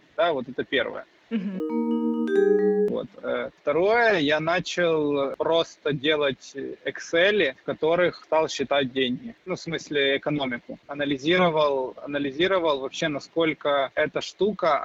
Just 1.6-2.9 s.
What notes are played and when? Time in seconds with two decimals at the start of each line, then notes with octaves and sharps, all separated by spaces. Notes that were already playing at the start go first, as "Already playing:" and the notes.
Already playing: D#4 A#4
1.70 A#3
1.91 D#4
2.14 D#4
2.28 G4
2.35 G3 G#4
2.59 G3